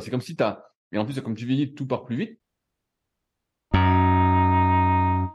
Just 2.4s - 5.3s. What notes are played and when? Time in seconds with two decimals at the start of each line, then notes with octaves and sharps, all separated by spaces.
3.74 F#2 D#4